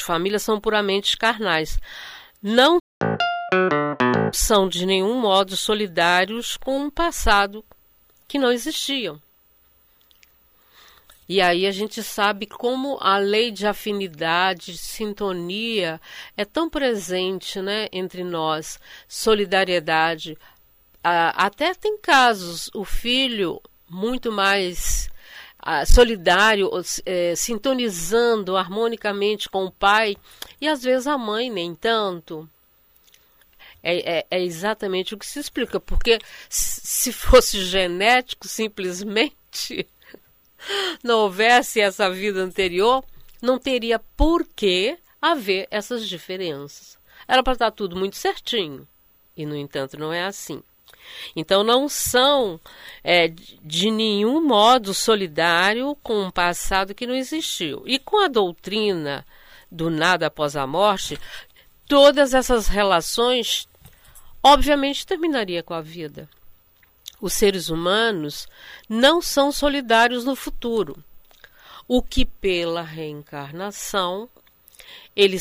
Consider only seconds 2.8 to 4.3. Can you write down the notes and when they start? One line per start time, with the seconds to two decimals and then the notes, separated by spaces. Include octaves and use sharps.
3.01 A1
3.20 F5
3.52 F#3
3.71 D3
4.00 B2
4.14 A1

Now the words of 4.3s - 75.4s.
são de nenhum modo solidários com um passado que não existiam. E aí a gente sabe como a lei de afinidade, sintonia é tão presente né, entre nós, solidariedade. Até tem casos, o filho muito mais ah, solidário, eh, sintonizando harmonicamente com o pai, e às vezes a mãe nem tanto. É, é, é, exatamente o que se explica, porque se fosse genético, simplesmente não houvesse essa vida anterior, não teria por que haver essas diferenças. Era para estar tudo muito certinho. E, no entanto, não é assim. Então, não são é, de nenhum modo solidário com um passado que não existiu. E com a doutrina do nada após a morte, todas essas relações, obviamente, terminaria com a vida os seres humanos não são solidários no futuro, o que pela reencarnação eles